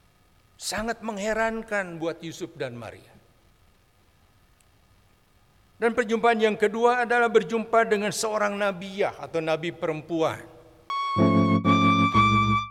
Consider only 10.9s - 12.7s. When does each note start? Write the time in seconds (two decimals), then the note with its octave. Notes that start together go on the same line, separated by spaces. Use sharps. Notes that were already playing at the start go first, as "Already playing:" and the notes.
Already playing: C#6
11.16 G#2 F3 A3 C#4
11.65 G#2 F3 A3 C#4 D6
12.14 B1 A2 G#3 D6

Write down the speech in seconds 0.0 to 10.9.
sangat mengherankan buat Yusuf dan Maria. Dan perjumpaan yang kedua adalah berjumpa dengan seorang nabiah atau nabi perempuan